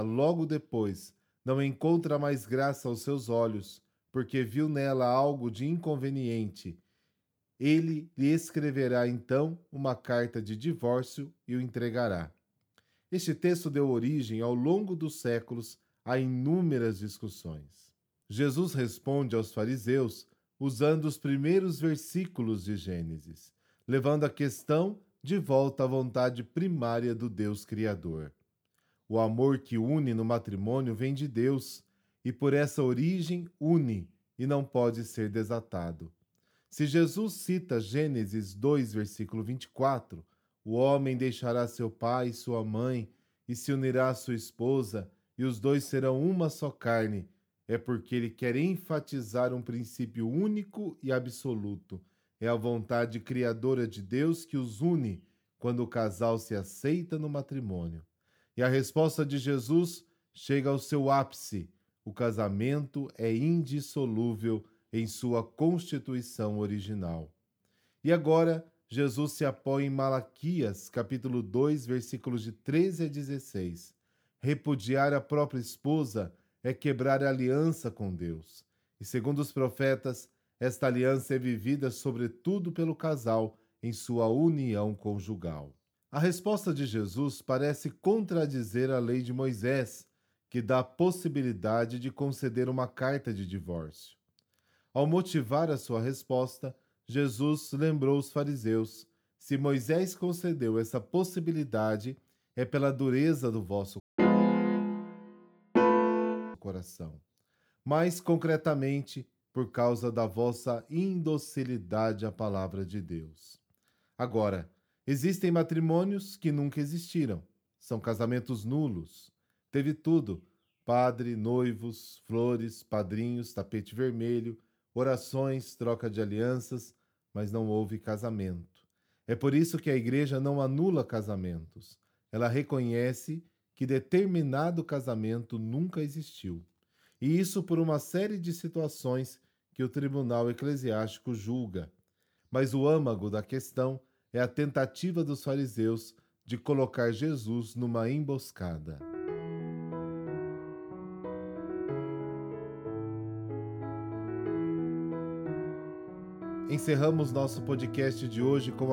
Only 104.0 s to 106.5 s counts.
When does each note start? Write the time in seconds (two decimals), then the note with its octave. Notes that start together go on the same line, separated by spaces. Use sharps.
104.18 F3 G#3 B3 F4
105.75 A3 F4 B4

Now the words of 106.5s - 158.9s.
coração. Mais concretamente, por causa da vossa indocilidade à palavra de Deus. Agora, existem matrimônios que nunca existiram. São casamentos nulos. Teve tudo, padre, noivos, flores, padrinhos, tapete vermelho, orações, troca de alianças, mas não houve casamento. É por isso que a igreja não anula casamentos. Ela reconhece que determinado casamento nunca existiu. E isso por uma série de situações que o tribunal eclesiástico julga. Mas o âmago da questão é a tentativa dos fariseus de colocar Jesus numa emboscada. Encerramos nosso podcast de hoje com